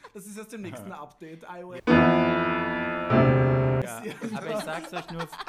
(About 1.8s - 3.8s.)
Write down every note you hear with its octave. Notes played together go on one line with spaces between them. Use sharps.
F2 E3 B3
E1 D2 C3